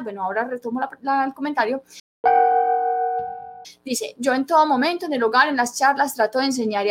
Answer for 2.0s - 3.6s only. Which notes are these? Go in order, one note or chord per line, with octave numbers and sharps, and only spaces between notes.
A#4 F#5 G5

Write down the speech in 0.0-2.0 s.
Bueno, ahora retomo el comentario.